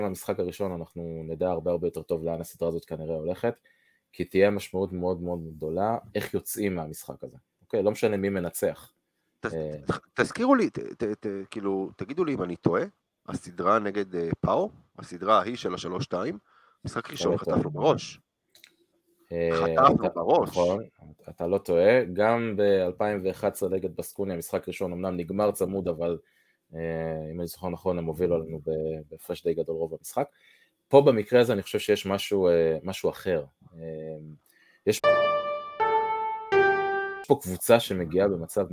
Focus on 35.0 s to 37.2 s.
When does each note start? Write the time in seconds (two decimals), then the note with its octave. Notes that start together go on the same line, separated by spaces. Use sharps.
35.04 D5
35.80 A4
36.52 G4